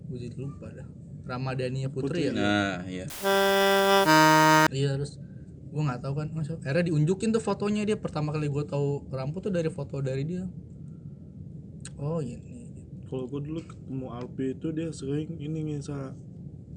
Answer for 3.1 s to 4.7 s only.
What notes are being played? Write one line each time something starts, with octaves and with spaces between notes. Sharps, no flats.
G3
D#3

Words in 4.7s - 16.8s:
iya terus gue nggak tahu kan Mas, akhirnya diunjukin tuh fotonya dia. Pertama kali gue tahu Ramput tuh dari foto dari dia. Oh ini kalau gue dulu ketemu Alpi itu dia sering ini ngesa